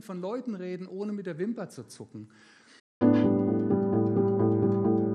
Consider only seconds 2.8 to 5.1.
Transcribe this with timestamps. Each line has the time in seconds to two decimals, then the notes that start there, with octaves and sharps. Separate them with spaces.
3.01 A2 B3 D4
3.24 G3
3.48 A2
3.70 G3
3.93 A2
4.16 G3
4.39 A2
4.62 G3
4.84 A2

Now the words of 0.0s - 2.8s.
von Leuten reden, ohne mit der Wimper zu zucken.